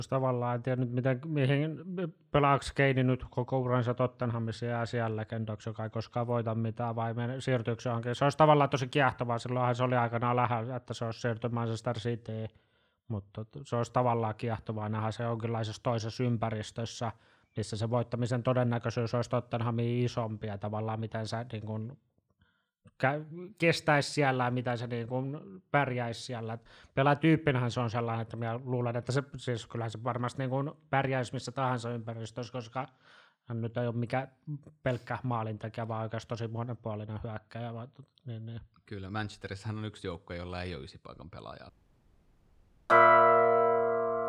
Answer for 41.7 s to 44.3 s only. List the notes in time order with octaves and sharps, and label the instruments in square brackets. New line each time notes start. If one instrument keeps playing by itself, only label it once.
[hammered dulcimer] A#2 E5 F5 B5